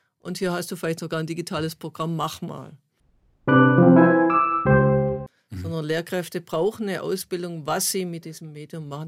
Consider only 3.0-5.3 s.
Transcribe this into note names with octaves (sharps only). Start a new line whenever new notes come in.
C3 D4 B4 D6 F#6
F3 C4
E4 B4 C5 G#5
D6 E6
C#2 G4 C5